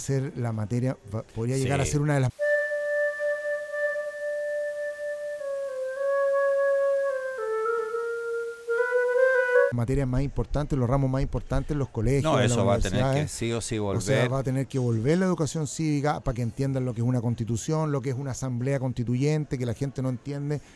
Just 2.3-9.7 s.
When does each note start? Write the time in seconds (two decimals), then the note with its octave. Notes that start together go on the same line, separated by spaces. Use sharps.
2.39 D5
2.58 D5
3.71 D5
3.90 D5
4.09 D5
5.40 C#5
5.68 C5
5.96 C#5
7.10 C5
7.38 A4
7.65 A#4
7.78 A4
7.91 A#4
8.67 A#4
8.78 B4
8.97 B4
9.07 B4
9.16 C5
9.35 B4
9.55 C#5